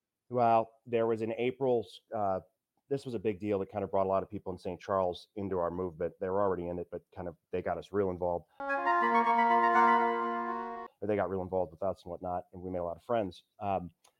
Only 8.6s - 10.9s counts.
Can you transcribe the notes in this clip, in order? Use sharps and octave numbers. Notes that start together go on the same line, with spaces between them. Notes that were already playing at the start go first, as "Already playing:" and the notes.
Already playing: C#4
G#5
F4
A#5
A#3 B5
C#6
A#3 C#6
B5
F4 B5
A#5
A#3 F#5
B5
F4
A#3
F#4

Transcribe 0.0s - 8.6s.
Well, there was an April. Uh, this was a big deal that kind of brought a lot of people in St. Charles into our movement. They were already in it, but kind of they got us real involved,